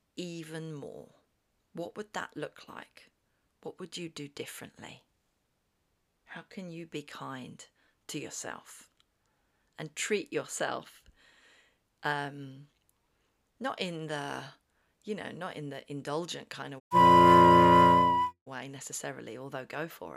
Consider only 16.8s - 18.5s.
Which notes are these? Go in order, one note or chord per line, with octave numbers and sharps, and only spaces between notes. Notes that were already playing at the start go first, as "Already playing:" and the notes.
F2 A#2 F3 F4 B5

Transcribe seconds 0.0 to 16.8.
even more? What would that look like? What would you do differently? How can you be kind to yourself and treat yourself um, not in the, you know, not in the indulgent kind of